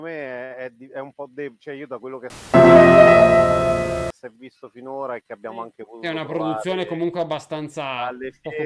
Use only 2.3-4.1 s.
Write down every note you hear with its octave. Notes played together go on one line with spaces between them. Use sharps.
C3 F3 E5
E5
D#5
E5
D#5
E5